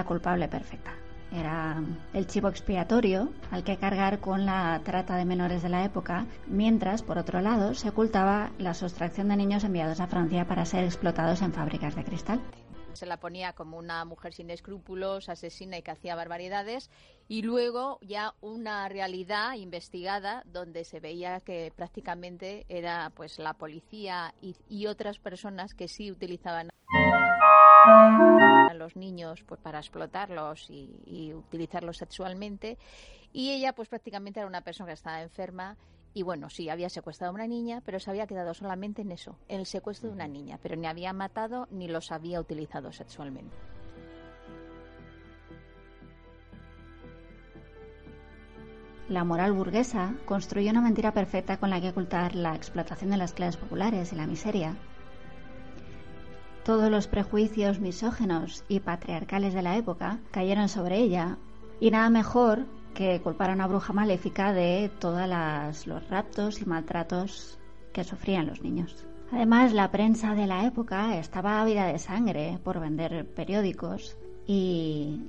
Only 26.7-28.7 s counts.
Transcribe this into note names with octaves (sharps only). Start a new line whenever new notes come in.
F2 D#3 F#3 B3 A#5 C6
F5
D#5 G#5 A#5 C6 C#6 D#6
A3
A3 D#4 F4
C3 C#4 A#5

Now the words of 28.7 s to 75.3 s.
a los niños pues para explotarlos y, y utilizarlos sexualmente, y ella pues prácticamente era una persona que estaba enferma y bueno, sí, había secuestrado a una niña, pero se había quedado solamente en eso, en el secuestro de una niña, pero ni había matado ni los había utilizado sexualmente. La moral burguesa construyó una mentira perfecta con la que ocultar la explotación de las clases populares y la miseria. Todos los prejuicios misógenos y patriarcales de la época cayeron sobre ella y nada mejor que culpar a una bruja maléfica de todos los raptos y maltratos que sufrían los niños. Además, la prensa de la época estaba ávida de sangre por vender periódicos y